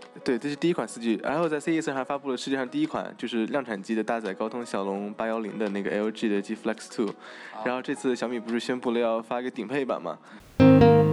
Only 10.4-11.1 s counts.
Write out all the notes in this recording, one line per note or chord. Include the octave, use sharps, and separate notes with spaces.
G#2 D#3 C4
A#3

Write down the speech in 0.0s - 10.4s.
对，这是第一款四 G。然后在 CES 上还发布了世界上第一款就是量产机的搭载高通骁龙八幺零的那个 LG 的 G Flex Two。然后这次小米不是宣布了要发一个顶配版嘛？